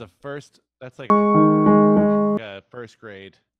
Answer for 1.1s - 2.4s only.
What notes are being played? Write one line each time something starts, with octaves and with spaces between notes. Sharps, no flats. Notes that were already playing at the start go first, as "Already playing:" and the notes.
Already playing: G#3 C#6
D#3
G#3
G#3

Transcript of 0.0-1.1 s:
the first. That's like